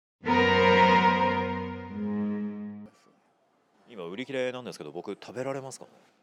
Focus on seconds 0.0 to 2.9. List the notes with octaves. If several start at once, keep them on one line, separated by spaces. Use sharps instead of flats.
F#2 B3 A#4 C5
G#2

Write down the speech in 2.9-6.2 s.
す今売り切れなんですけど僕食べられますか？